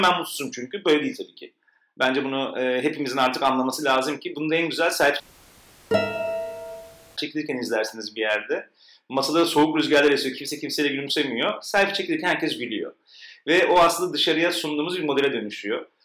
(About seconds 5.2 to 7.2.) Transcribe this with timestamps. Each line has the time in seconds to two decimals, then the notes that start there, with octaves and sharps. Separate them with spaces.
5.91 A#4 E5